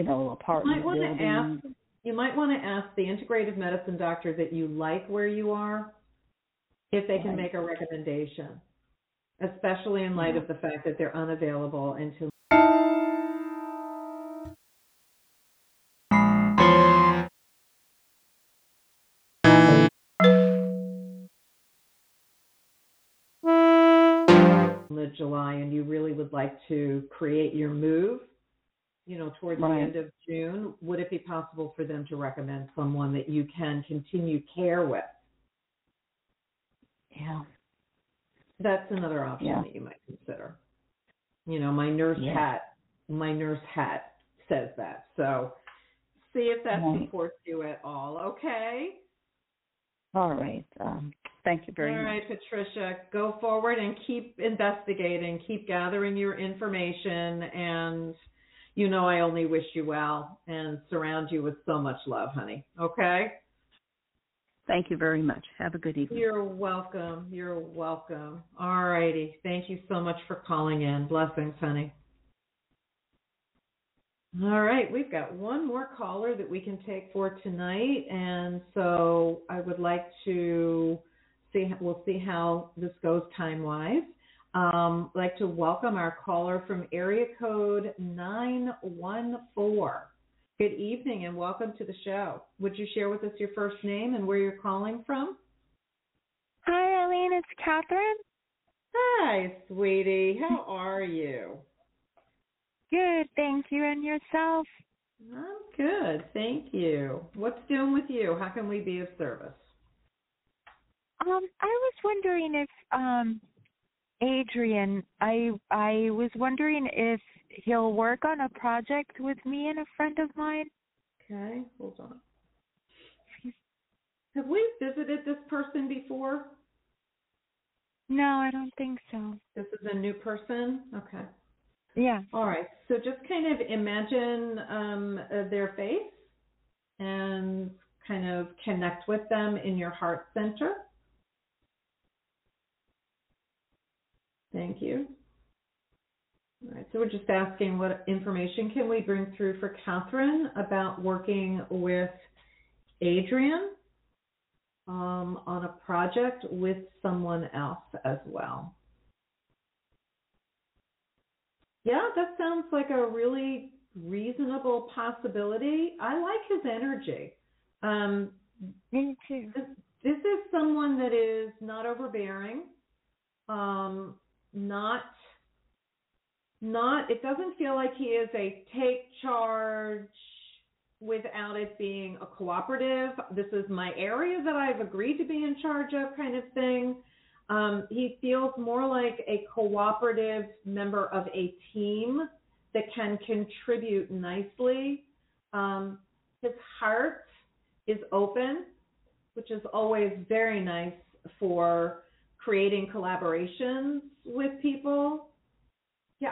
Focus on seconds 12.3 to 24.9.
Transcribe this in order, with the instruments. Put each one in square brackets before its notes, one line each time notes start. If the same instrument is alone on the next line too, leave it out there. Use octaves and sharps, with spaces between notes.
[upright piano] D#4 E4 A5 F6 C7 C#7
[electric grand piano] A#1 [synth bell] G#3 B5 C7
[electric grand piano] E2 F3 [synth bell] C5 C#5 B5 [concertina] C6
[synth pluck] A#2 D#4 G#5 [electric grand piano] E3
[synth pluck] A#2 D3
[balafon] F#3 B4
[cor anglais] E4
[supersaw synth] G2 F3